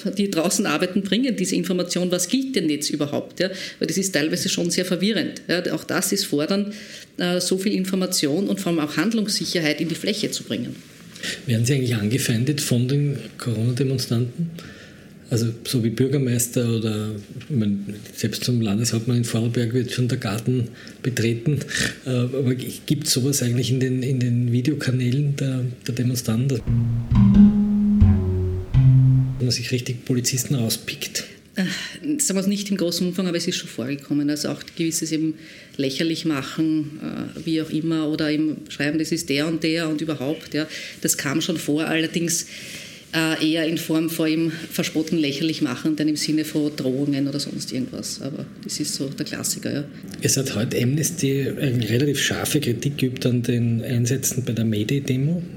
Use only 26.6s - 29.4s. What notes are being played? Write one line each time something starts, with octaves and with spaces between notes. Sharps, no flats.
A#2
A#2 G3
G#3
F#2
C3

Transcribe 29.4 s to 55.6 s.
man sich richtig Polizisten rauspickt? Äh, sagen wir es nicht im großen Umfang, aber es ist schon vorgekommen. Also auch gewisses eben lächerlich machen, äh, wie auch immer, oder eben schreiben, das ist der und der und überhaupt. Ja, das kam schon vor. Allerdings äh, eher in Form von ihm verspotten, lächerlich machen, denn im Sinne von Drohungen oder sonst irgendwas. Aber das ist so der Klassiker. Ja. Es hat heute Amnesty eine relativ scharfe Kritik geübt an den Einsätzen bei der Mayday-Demo.